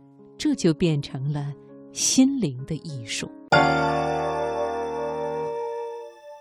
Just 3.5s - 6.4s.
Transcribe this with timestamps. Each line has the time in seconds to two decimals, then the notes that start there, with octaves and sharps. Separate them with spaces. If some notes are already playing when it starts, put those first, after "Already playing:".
3.52 D#2 C#4 F4 A#4 D5 F5 F#5 A5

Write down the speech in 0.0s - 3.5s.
这就变成了心灵的艺术。